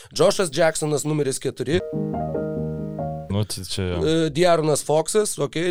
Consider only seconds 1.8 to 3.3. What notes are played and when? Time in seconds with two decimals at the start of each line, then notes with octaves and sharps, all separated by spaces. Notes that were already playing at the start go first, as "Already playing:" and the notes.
Already playing: A#4 D#5
1.92 D#3 G#3
2.13 D#2 F5
2.20 D#5
2.28 C#5
2.34 D#3 G#3 A#4 D#5
2.56 D#2
2.78 D#3 G#3
2.99 D#2 C#5 F5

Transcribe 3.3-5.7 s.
Nu, tai čia jau. Uh, Diaronas Foxas, okay.